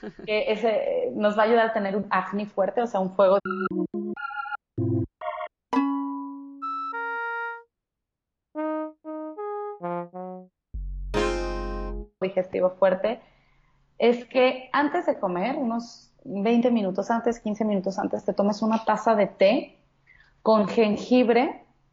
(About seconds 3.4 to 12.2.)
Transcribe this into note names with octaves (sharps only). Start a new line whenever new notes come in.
G3 F#4 E6 F6
F#3 D#4 F4
G#3 F4
G#5 F6
G#2 B2 C4 E4 F4
D#5 F5 A#5 C6 C#6
C#4 B5
E6
A#4
D#4
D#4
G#4
F3
F#3
F#1
G#3 C4 D#4 F4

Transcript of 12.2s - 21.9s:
digestivo fuerte. Es que antes de comer, unos 20 minutos antes, 15 minutos antes, te tomes una taza de té con jengibre